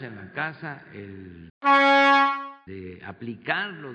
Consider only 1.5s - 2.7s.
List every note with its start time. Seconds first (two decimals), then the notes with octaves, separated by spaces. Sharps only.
1.65 C#4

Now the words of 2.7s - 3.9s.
de aplicar lo